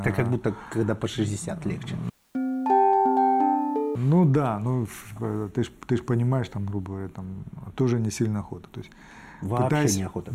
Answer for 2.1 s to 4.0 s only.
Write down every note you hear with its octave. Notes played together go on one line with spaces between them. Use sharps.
C4
A5
G4 G5
A5
C4
G5
D4 A5
A4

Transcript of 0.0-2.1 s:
Это как будто, когда по 60 легче.